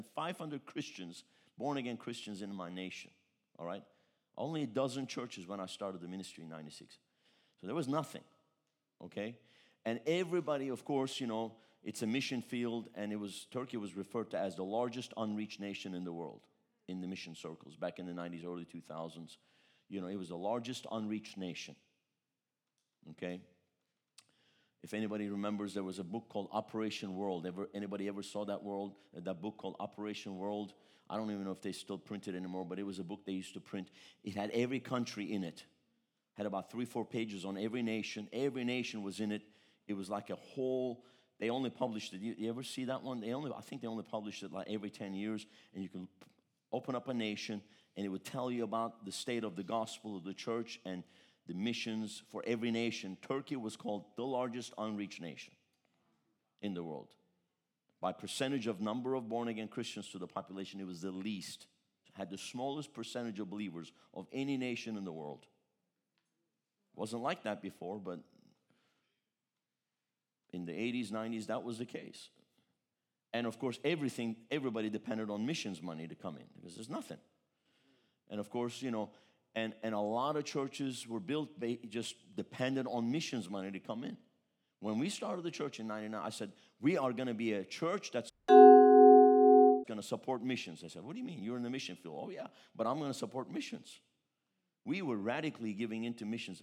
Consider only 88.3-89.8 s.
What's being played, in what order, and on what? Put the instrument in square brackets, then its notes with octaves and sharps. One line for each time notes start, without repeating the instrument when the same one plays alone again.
[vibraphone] C4 F#4 G#4 F#5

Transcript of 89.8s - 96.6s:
going to support missions. I said, What do you mean? You're in the mission field. Oh, yeah, but I'm going to support missions. We were radically giving into missions.